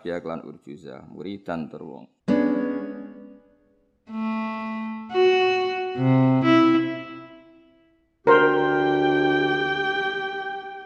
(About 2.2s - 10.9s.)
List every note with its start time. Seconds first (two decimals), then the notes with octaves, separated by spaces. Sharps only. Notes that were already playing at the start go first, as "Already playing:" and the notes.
2.28 G#3 B3 C#4 D4
4.11 A3
5.12 F#4
5.97 C3
6.44 E4
8.27 D2 G4 A#4 C5 G5